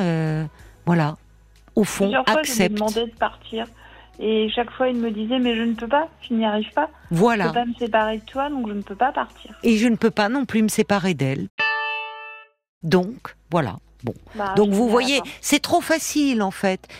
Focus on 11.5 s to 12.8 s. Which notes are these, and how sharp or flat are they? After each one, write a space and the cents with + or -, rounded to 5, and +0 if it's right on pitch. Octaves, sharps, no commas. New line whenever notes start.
A4 +0 D5 +0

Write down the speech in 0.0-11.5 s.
euh, voilà. Au fond, Plusieurs fois, je lui demandais de partir. Et chaque fois, il me disait, mais je ne peux pas, je n'y arrive pas. Je ne Voilà. peux pas me séparer de toi, donc je ne peux pas partir. Et je ne peux pas non plus me séparer d'elle.